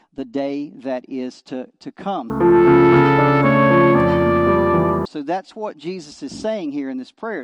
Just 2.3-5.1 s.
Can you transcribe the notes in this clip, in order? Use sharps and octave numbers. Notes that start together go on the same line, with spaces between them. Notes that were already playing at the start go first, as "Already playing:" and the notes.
Already playing: C#2 A3
F3 A4
C#3
C#3
D4
A3 C#5
F3
F2 D5
A#3
G3
E3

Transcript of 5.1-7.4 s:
So that's what Jesus is saying here in this prayer.